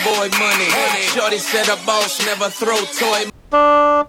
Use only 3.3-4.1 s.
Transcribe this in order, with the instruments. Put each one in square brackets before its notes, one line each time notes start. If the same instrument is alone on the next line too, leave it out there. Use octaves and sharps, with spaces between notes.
[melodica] D4